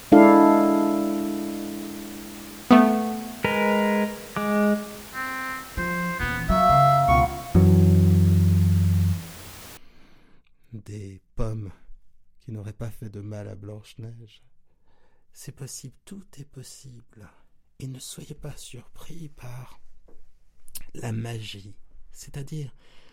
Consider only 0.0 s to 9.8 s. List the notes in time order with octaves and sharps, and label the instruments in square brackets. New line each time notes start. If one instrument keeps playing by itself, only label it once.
[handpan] G#3 D4 E4 A4 F5
[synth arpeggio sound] A3 B3
[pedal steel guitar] G#3 A#4 B4
G#3 D6
[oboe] C4
[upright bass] F3 [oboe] C5
[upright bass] D#1 E3 [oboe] B3
[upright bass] F#3 [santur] A#3 C#6 [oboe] E5
[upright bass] F#2 C#3 [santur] A#3 F5
[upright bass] C#2 B2 [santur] G3 B3 F4 [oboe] C#6
[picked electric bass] F#2 E3 F#3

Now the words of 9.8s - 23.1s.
des pommes qui n'auraient pas fait de mal à Blanche-Neige. C'est possible, tout est possible. Et ne soyez pas surpris par la magie, c'est-à-dire